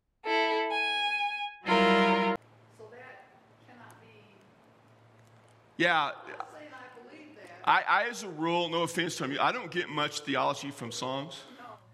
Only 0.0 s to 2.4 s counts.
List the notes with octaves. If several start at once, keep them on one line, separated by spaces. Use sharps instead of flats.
E4 A4
G#5
F#3 G3 E4 F4 A#4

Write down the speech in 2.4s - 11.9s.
So that cannot be, Yeah. I, I, as a rule, no offense to you, I don't get much theology from songs.